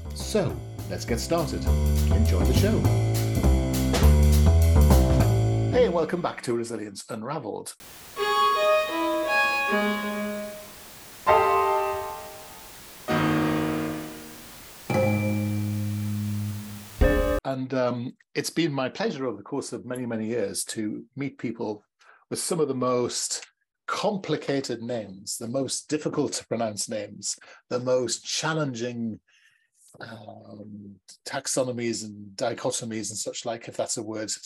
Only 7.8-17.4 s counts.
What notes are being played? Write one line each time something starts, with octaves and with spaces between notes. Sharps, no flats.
G#4 C#6
D#5
E4
C#5 G#5
G#3
G4 A4 D#5 F5 A5 C6
G1 F2 D#3 A#3 F#4 D#5
B1 G#2 D7
D4 G#4 C5 D5